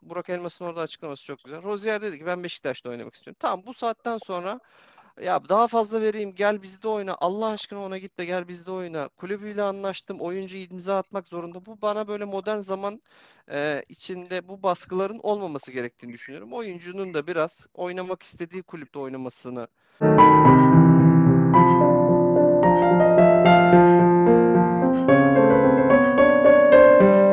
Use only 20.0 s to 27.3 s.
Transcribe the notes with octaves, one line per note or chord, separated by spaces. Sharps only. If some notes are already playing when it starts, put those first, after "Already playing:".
Already playing: D#3 F#3 A3 D#5 A5
D#3 B5
C3 B5
E3
E3
C3
F3 B5
D4
F3
D4
F3 A#5
F5
F3
D#5
F3 E5
F3 F5
F3
F3
A#3
F3
C4
C#3 C#5
A3 C5
B4
C4
C5
B3 C#5
D4 C#5
D4 C#5
D4 C5
G3